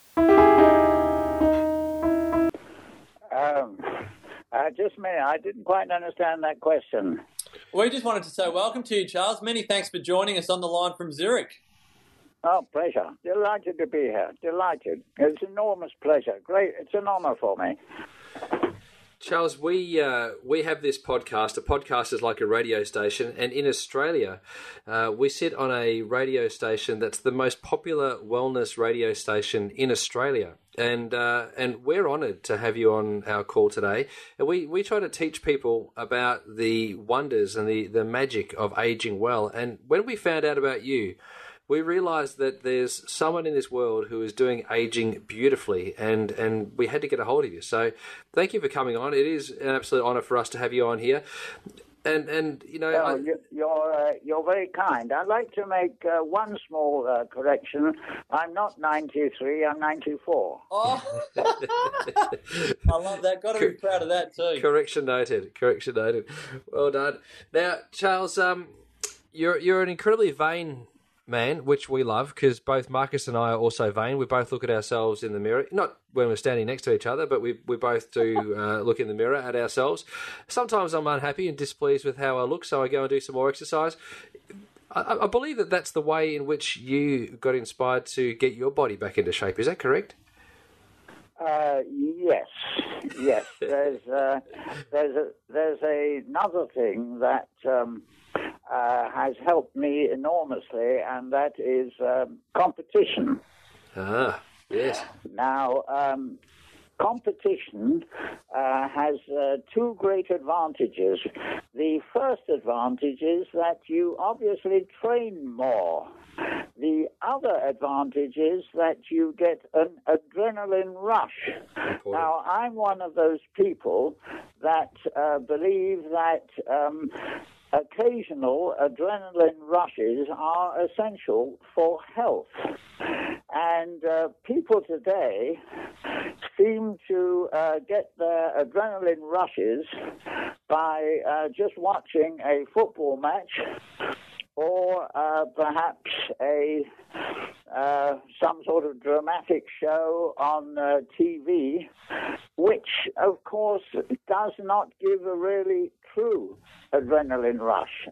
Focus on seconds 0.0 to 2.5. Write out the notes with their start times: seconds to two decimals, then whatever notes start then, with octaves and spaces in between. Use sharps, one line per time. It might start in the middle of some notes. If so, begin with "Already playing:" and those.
0.17 E4
0.29 G4
0.37 E4 G#4
0.58 D#4 G4
1.41 D#4
2.03 E4
2.32 E4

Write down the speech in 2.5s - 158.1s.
Um, uh, just a minute, I didn't quite understand that question. We just wanted to say welcome to you, Charles. Many thanks for joining us on the line from Zurich. Oh, pleasure. Delighted to be here. Delighted. It's an enormous pleasure. Great. It's an honor for me. Charles, we uh, we have this podcast. A podcast is like a radio station, and in Australia, uh, we sit on a radio station that's the most popular wellness radio station in Australia. And uh, and we're honoured to have you on our call today. And we, we try to teach people about the wonders and the, the magic of aging well. And when we found out about you, we realized that there's someone in this world who is doing aging beautifully, and, and we had to get a hold of you. So, thank you for coming on. It is an absolute honor for us to have you on here. And and you know, Oh, I- you- you're uh, you're very kind. I'd like to make uh, one small uh, correction. I'm not 93. I'm 94. Oh, I love that. Got to be proud of that too. Correction noted. Correction noted. Well done. Now, Charles, um, you're you're an incredibly vain man, which we love because both Marcus and I are also vain. We both look at ourselves in the mirror, not when we're standing next to each other, but we we both do uh, look in the mirror at ourselves. Sometimes I'm unhappy and displeased with how I look, so I go and do some more exercise. I, I believe that that's the way in which you got inspired to get your body back into shape. Is that correct? Uh, yes, yes. There's uh, there's a, there's another thing that um, uh, has helped me enormously, and that is um, competition. Ah, yes. Now, um, competition uh, has uh, two great advantages. The first advantage is that you obviously train more. The other advantage is that you get an adrenaline rush. Now, I'm one of those people that uh, believe that um, occasional adrenaline rushes are essential for health. And uh, people today seem to uh, get their adrenaline rushes by uh, just watching a football match or uh, perhaps a uh, some sort of dramatic show on uh, TV, which of course does not give a really true adrenaline rush.